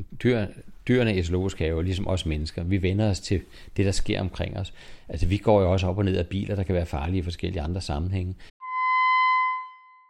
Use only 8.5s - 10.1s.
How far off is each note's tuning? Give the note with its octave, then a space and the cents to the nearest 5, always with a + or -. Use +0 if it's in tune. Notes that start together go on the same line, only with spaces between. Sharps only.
C6 -40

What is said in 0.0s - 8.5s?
dyr, dyrene i zoologisk have, ligesom os mennesker, vi vender os til det, der sker omkring os. Altså vi går jo også op og ned af biler, der kan være farlige i forskellige andre sammenhænge.